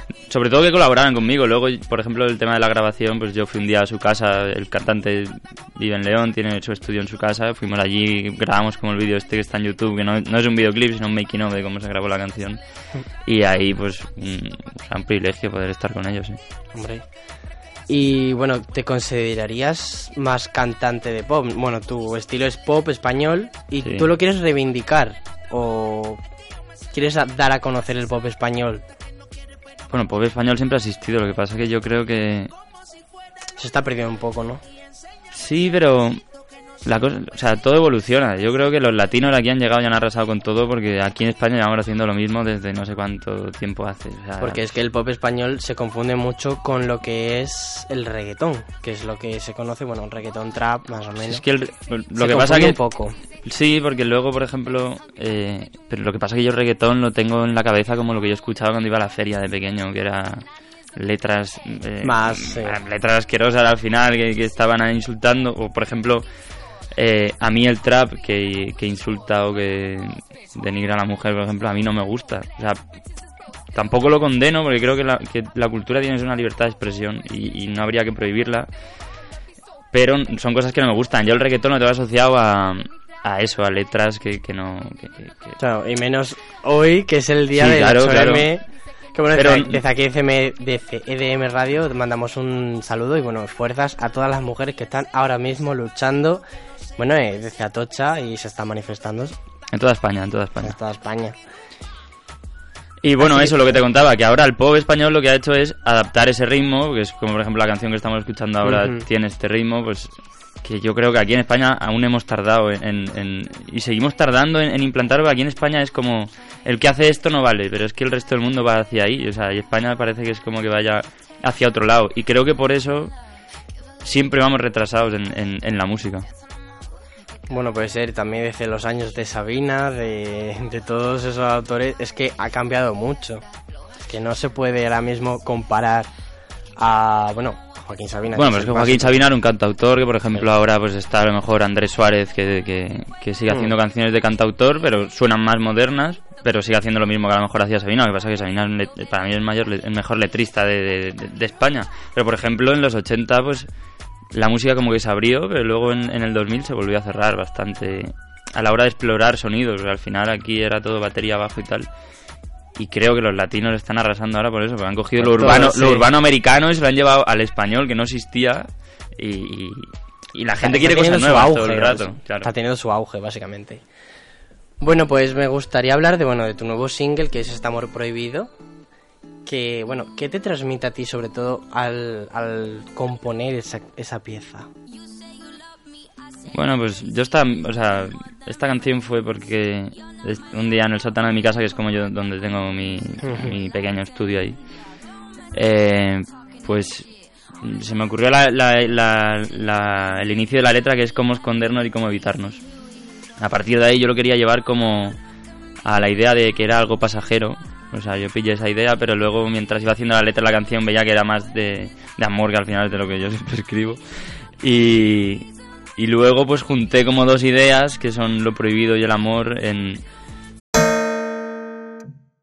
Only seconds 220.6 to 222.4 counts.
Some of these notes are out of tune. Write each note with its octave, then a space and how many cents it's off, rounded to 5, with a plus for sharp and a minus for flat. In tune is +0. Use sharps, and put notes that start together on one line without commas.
A#3 -45 D#4 -5 C#5 +0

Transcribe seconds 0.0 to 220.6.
sobre todo que colaboraran conmigo. Luego, por ejemplo, el tema de la grabación, pues yo fui un día a su casa, el cantante vive en León, tiene su estudio en su casa, fuimos allí, grabamos como el vídeo este que está en YouTube, que no, no es un videoclip, sino un making of de cómo se grabó la canción. Y ahí, pues, un gran privilegio poder estar con ellos. ¿sí? Hombre. Y bueno, ¿te considerarías más cantante de pop? Bueno, tu estilo es pop español y Sí. tú lo quieres reivindicar o quieres dar a conocer el pop español. Bueno, pop español siempre ha existido, lo que pasa que yo creo que Se está perdiendo un poco, ¿no? Sí, pero la cosa, o sea, todo evoluciona. Yo creo que los latinos aquí han llegado y han arrasado con todo porque aquí en España llevamos haciendo lo mismo desde no sé cuánto tiempo hace. o sea, Porque es que el pop español se confunde mucho con lo que es el reggaetón, que es lo que se conoce, bueno, un reggaetón trap, más o menos. es que el- lo Se que pasa que un poco. sí, porque luego, por ejemplo, eh, pero lo que pasa que yo el reggaetón lo tengo en la cabeza como lo que yo escuchaba cuando iba a la feria de pequeño, que era letras eh, Más, sí. letras asquerosas al final que, que estaban insultando o por ejemplo eh, a mí el trap que, que insulta o que denigra a la mujer por ejemplo a mí no me gusta o sea tampoco lo condeno porque creo que la, que la cultura tiene una libertad de expresión y, y no habría que prohibirla pero son cosas que no me gustan yo el reggaetón lo tengo asociado a a eso, a letras que, que no... que- Claro, y menos hoy, que es el día Sí, del claro, 8M. claro. Que bueno, Pero- desde, desde aquí de CM de C- EDM Radio mandamos un saludo y bueno, fuerzas a todas las mujeres que están ahora mismo luchando, bueno, eh, desde Atocha y se están manifestando en toda España, en toda en España. toda España. Y bueno, Así- eso lo que te contaba, que ahora el pop español lo que ha hecho es adaptar ese ritmo, que es como por ejemplo la canción que estamos escuchando ahora tiene este ritmo, pues que yo creo que aquí en España aún hemos tardado en, en- en- y seguimos tardando en, en implantarlo. Aquí en España es como el que hace esto no vale, pero es que el resto del mundo va hacia ahí, o sea, y España parece que es como que vaya hacia otro lado. Y creo que por eso siempre vamos retrasados en, en- en la música. Bueno, puede ser también desde los años de Sabina, de, de todos esos autores, es que ha cambiado mucho. Es que no se puede ahora mismo comparar a, bueno, Joaquín Sabina. Bueno, pues es que Joaquín. Sabina era un cantautor que, por ejemplo, ahora pues está a lo mejor Andrés Suárez, que, que, que sigue Mm. haciendo canciones de cantautor, pero suenan más modernas, pero sigue haciendo lo mismo que a lo mejor hacía Sabina. Lo que pasa es que Sabina para mí es el, mayor, el mejor letrista de- de España. Pero, por ejemplo, en los 80, pues la música como que se abrió, pero luego en, en el 2000 se volvió a cerrar bastante a la hora de explorar sonidos. al final aquí era todo batería bajo y tal. Y creo que los latinos están arrasando ahora por eso, porque han cogido lo todo, urbano, sí. lo urbano americano y se lo han llevado al español, que no existía. Y, y- y la gente Está quiere cosas nuevas auge, todo el rato. claro. Está teniendo su auge, básicamente. Bueno, pues me gustaría hablar de, bueno, de tu nuevo single, que es Este Amor Prohibido. Que, bueno, ¿qué te transmite a ti, sobre todo, al, al componer esa, esa pieza? Bueno, pues yo esta, o sea, esta canción fue porque un día en el sótano de mi casa, que es como yo donde tengo mi, mi pequeño estudio ahí, eh, pues se me ocurrió la- la- el inicio de la letra que es cómo escondernos y cómo evitarnos. A partir de ahí yo lo quería llevar como a la idea de que era algo pasajero. O sea, yo pillé esa idea, pero luego mientras iba haciendo la letra de la canción veía que era más de, de amor, que al final es de lo que yo siempre escribo. Y, y luego pues junté como dos ideas, que son lo prohibido y el amor, en